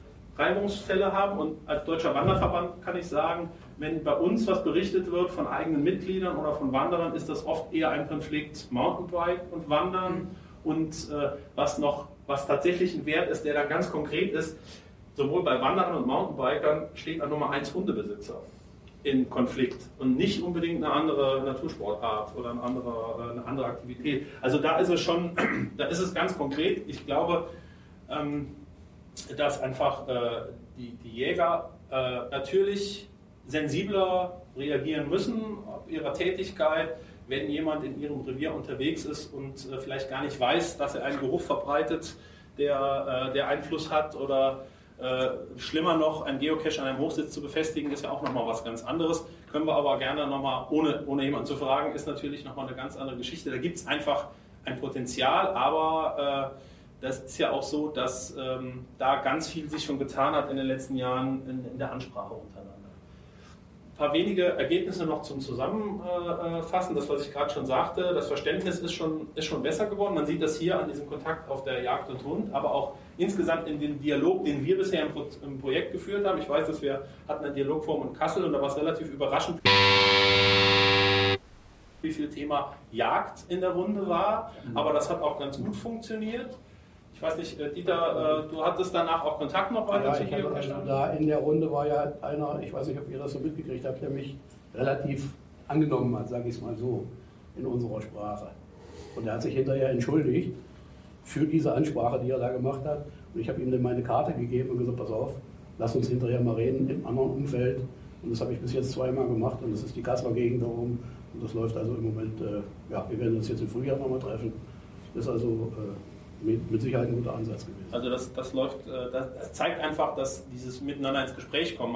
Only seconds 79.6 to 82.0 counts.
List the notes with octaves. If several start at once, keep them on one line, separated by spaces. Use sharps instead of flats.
G4 B4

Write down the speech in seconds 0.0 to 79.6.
Reibungsfälle haben. Und als Deutscher Wanderverband kann ich sagen, wenn bei uns was berichtet wird von eigenen Mitgliedern oder von Wanderern, ist das oft eher ein Konflikt Mountainbike und Wandern. Und äh, was noch, was tatsächlich ein Wert ist, der dann ganz konkret ist, sowohl bei Wanderern und Mountainbikern steht an Nummer 1 Hundebesitzer in Konflikt und nicht unbedingt eine andere Natursportart oder eine andere, eine andere Aktivität. Also da ist es schon, da ist es ganz konkret. Ich glaube, ähm, dass einfach äh, die, die Jäger äh, natürlich sensibler reagieren müssen auf ihrer Tätigkeit, wenn jemand in ihrem Revier unterwegs ist und äh, vielleicht gar nicht weiß, dass er einen Geruch verbreitet, der, äh, der Einfluss hat oder äh, schlimmer noch, ein Geocache an einem Hochsitz zu befestigen, ist ja auch nochmal was ganz anderes. Können wir aber gerne nochmal, ohne, ohne jemanden zu fragen, ist natürlich nochmal eine ganz andere Geschichte. Da gibt es einfach ein Potenzial, aber äh, das ist ja auch so, dass ähm, da ganz viel sich schon getan hat in den letzten Jahren in, in der Ansprache untereinander. Ein paar wenige Ergebnisse noch zum Zusammenfassen. Das, was ich gerade schon sagte, das Verständnis ist schon, ist schon besser geworden. Man sieht das hier an diesem Kontakt auf der Jagd und Hund, aber auch insgesamt in dem Dialog, den wir bisher im, Pro im Projekt geführt haben. Ich weiß, dass wir hatten eine Dialogform in Kassel und da war es relativ überraschend,